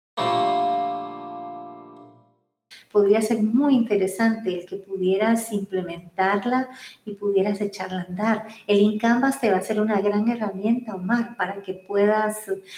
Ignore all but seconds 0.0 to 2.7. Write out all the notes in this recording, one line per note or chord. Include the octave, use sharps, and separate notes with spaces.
A#2 D3 F3 G3 A3 A#3